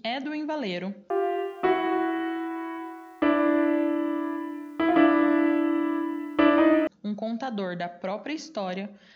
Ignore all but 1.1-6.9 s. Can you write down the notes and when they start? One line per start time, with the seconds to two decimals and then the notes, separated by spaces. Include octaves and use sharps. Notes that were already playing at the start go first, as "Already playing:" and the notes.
Already playing: F4 G4
1.63 E4 F#4
3.22 D4 E4
4.80 E4
4.88 F4
4.96 D4 E4
6.39 D4 E4
6.58 D#4